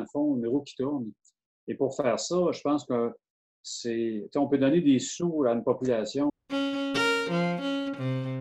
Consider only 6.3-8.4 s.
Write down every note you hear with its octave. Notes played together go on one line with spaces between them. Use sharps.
C#4
A#4
F3
C#4
C3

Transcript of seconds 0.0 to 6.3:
le fond, une roue qui tourne. Et pour faire ça, je pense que c'est. On peut donner des sous à une population,